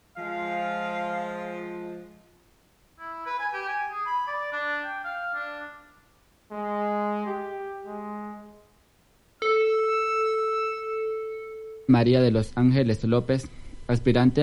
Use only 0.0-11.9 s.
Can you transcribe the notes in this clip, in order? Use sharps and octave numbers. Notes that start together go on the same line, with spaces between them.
F3 G#3 F5
E4
B4
G#5
G4
G#5
G#4
B5
D5
D4
G5
F5
D4
G#3
G4
G#3
A4 E6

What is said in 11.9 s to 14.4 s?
María de los Ángeles López, aspirante